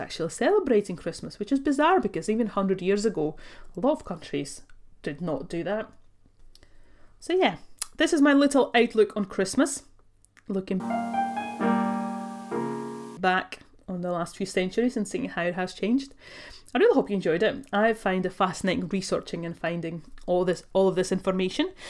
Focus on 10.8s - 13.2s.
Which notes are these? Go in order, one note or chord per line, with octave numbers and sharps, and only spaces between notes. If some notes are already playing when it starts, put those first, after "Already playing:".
Already playing: A#2 G3 A#3
F5
G5
G#5
A#2 G3 A#3
C#3 F3 A#3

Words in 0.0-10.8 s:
actually celebrating Christmas, which is bizarre because even 100 years ago, a lot of countries did not do that. So, yeah, this is my little outlook on Christmas, looking